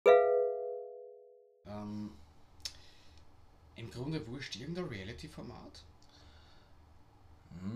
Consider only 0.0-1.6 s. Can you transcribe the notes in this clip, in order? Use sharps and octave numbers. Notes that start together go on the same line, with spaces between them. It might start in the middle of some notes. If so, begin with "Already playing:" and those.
G#4 B4 E5 F5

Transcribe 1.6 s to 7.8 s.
Ähm, Im Grunde wurscht, irgendein Reality-Format. Hm,